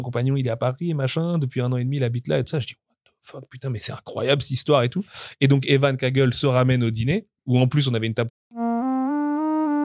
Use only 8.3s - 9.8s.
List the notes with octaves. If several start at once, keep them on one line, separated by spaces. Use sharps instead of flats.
A#3
C4
D4
D#4
D4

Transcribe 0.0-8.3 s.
compagnon, il est à Paris, machin, depuis un an et demi, il habite là et tout ça. Je dis, what the fuck, putain, mais c'est incroyable cette histoire et tout. Et donc, Evan Kagel se ramène au dîner, où en plus, on avait une table